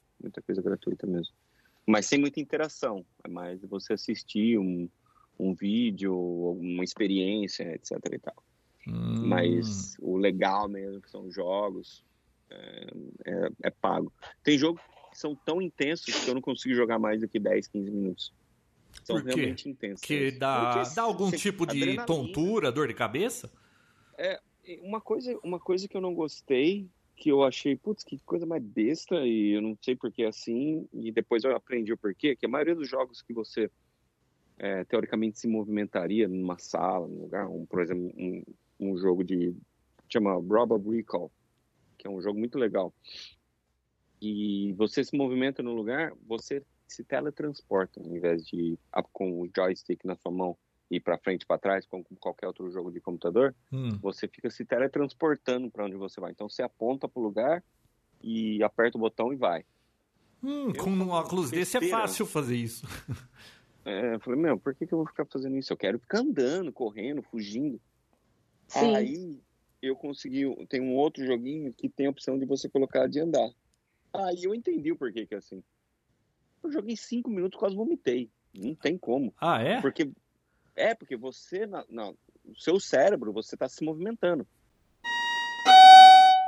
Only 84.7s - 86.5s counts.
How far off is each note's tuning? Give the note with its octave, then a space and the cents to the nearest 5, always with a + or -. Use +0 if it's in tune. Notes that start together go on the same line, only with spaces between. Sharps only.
A#5 +25
F#5 +35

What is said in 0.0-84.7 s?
Muita coisa gratuita mesmo. Mas sem muita interação. É mais você assistir um, um vídeo, uma experiência, etc e tal. Hum. Mas o legal mesmo, que são os jogos, é, é- é pago. Tem jogos que são tão intensos que eu não consigo jogar mais do que 10, 15 minutos. São Por quê? realmente intensos. Que dá, Porque dá algum tipo de adrenalina. tontura, dor de cabeça? É, uma coisa, uma coisa que eu não gostei, que eu achei, putz, que coisa mais besta, e eu não sei por que é assim, e depois eu aprendi o porquê, que a maioria dos jogos que você é, teoricamente se movimentaria numa sala, num lugar, um, por exemplo, um, um jogo de. chama Robber Recall, que é um jogo muito legal. E você se movimenta no lugar, você se teletransporta, ao invés de com o joystick na sua mão ir para frente e para trás, como qualquer outro jogo de computador Hum. você fica se teletransportando para onde você vai. Então você aponta para o lugar e aperta o botão e vai. Hum, Eu com um óculos desse é fácil fazer isso. É, eu falei, meu, por que, que eu vou ficar fazendo isso? Eu quero ficar andando, correndo, fugindo. Sim. Aí eu consegui. Tem um outro joguinho que tem a opção de você colocar de andar. Aí eu entendi o porquê que é assim. Eu joguei cinco minutos, quase vomitei. Não tem como. Ah, é? Porque é porque você, na, na- o seu cérebro, você está se movimentando,